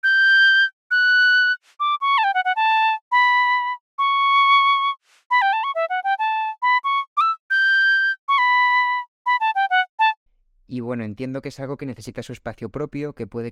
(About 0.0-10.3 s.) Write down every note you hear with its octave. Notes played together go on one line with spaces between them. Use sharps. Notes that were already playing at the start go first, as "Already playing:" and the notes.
G6
F#6
D6
C#6
A5
G5
F#5
F#5
A5
B5
C#6
B5
G5
A5
C#6
E5
F#5
G5
A5
B5
C#6
D6
E6
G6
C#6
B5
B5
A5
G5
F#5
A5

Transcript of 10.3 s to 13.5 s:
Y bueno, entiendo que es algo que necesita su espacio propio, que puede